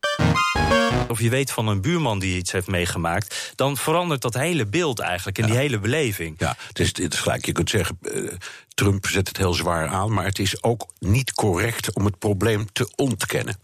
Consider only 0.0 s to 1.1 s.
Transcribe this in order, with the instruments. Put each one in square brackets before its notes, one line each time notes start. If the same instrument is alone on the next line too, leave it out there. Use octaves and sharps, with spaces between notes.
[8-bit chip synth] D5 G6
F2 A#2 D#3
C6 D#6 F6
G1 D#2 G#5
A#3 C#5 G6
G#1 B2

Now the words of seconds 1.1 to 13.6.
of je weet van een buurman die iets heeft meegemaakt. dan verandert dat hele beeld eigenlijk. en die hele beleving. Ja, het is, het is gelijk. Je kunt zeggen, Trump zet het heel zwaar aan, maar het is ook niet correct om het probleem te ontkennen.